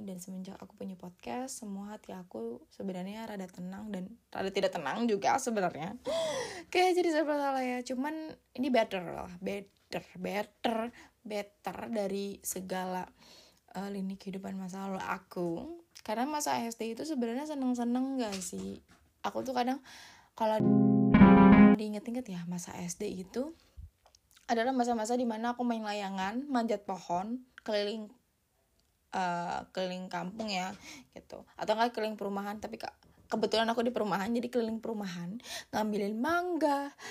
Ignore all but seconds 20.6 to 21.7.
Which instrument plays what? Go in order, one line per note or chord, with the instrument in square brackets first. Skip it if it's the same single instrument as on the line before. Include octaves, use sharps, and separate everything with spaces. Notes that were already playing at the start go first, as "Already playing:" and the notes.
Already playing: [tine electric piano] C3 F3 C4 F4 [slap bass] G#3
[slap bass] G#3
[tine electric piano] F3 C4 F4 G#4 [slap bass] G3
[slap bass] G3
G#3